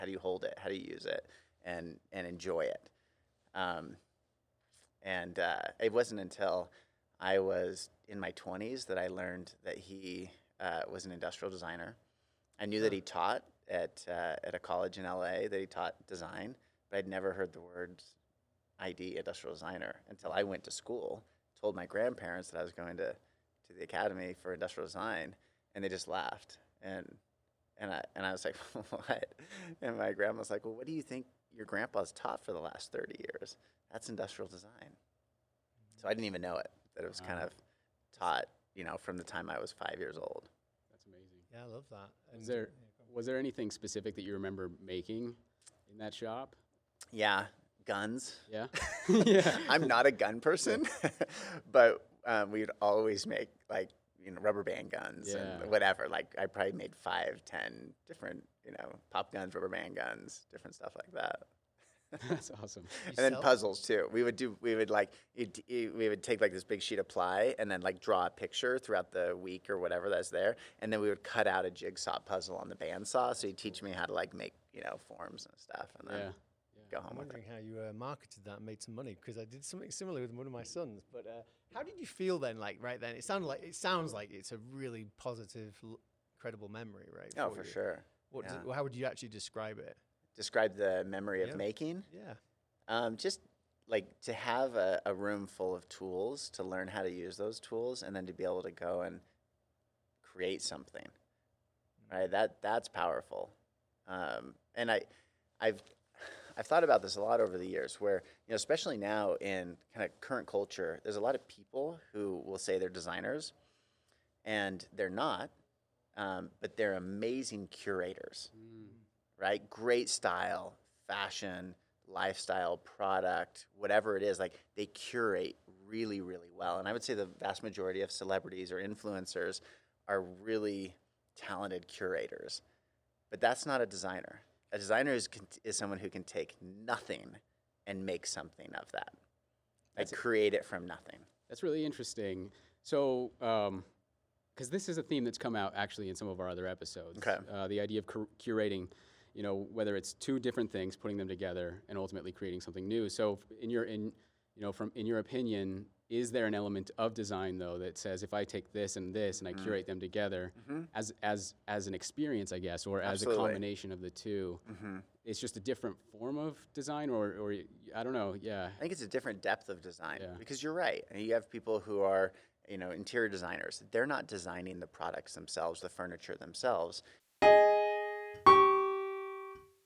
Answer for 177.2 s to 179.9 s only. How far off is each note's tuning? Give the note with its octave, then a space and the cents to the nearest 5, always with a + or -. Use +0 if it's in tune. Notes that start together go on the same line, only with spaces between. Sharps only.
G#4 +0 D#5 +0
G4 -20 C#6 +0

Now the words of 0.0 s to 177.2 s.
How do you hold it? How do you use it? And and enjoy it. Um, and uh, it wasn't until I was in my 20s that I learned that he uh, was an industrial designer. I knew that he taught at, uh, at a college in LA, that he taught design, but I'd never heard the words ID, industrial designer, until I went to school, told my grandparents that I was going to, to the academy for industrial design, and they just laughed. And, and, I, and I was like, what? And my grandma was like, well, what do you think your grandpa's taught for the last 30 years? That's industrial design. So I didn't even know it, that it was kind of taught, you know, from the time I was five years old. that's amazing Yeah, I love that. And, Was there yeah, go on. was there anything specific that you remember making in that shop? Yeah, guns. Yeah. yeah. I'm not a gun person, but um, we'd always make like you know rubber band guns Yeah. and whatever. Like I probably made five, ten different you know pop guns, rubber band guns, different stuff like that. That's awesome. and then sell- puzzles too. We would do. We would like. It, it, we would take like this big sheet of ply and then like draw a picture throughout the week or whatever that's there, and then we would cut out a jigsaw puzzle on the bandsaw. So he'd teach me how to like make you know forms and stuff, and then Yeah. Yeah. go I'm home with it. wondering how you uh, marketed that and made some money because I did something similar with one of my sons. But uh, how did you feel then? Like right then, it sounded like it sounds like it's a really positive, l- credible memory, right? Oh, for you. sure. What? Yeah. Does, how would you actually describe it? Describe the memory of Yeah. making. Yeah. Um, just like to have a, a room full of tools to learn how to use those tools and then to be able to go and create something right that that's powerful um, and i i've i've thought about this a lot over the years where you know especially now in kind of current culture there's a lot of people who will say they're designers and they're not um, but they're amazing curators right? Great style, fashion, lifestyle, product, whatever it is, like they curate really, really well. And I would say the vast majority of celebrities or influencers are really talented curators. But that's not a designer. A designer is, is someone who can take nothing and make something of that. Like create it from nothing. That's really interesting. So, because this is a theme that's come out actually in some of our other episodes. Okay. Uh, the idea of cur- curating, you know, whether it's two different things, putting them together, and ultimately creating something new. So, in your in, you know, from in your opinion, is there an element of design though that says if I take this and this and I Mm-hmm. curate them together as as as an experience, I guess, or as Absolutely. a combination of the 2 it's just a different form of design, or or I don't know. Yeah. I think it's a different depth of design Yeah. because you're right. And you have people who are, you know, interior designers. They're not designing the products themselves, the furniture themselves.